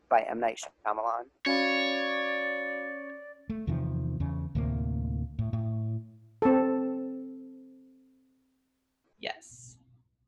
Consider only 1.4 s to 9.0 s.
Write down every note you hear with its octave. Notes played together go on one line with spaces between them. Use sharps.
C#4 F#4 C#5 D5 F5 B5
A3
E2 C3 D#3 F3
E2 C#3
D2 A2 C3 A#3
A2
A2
C4 A4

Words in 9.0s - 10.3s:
Yes.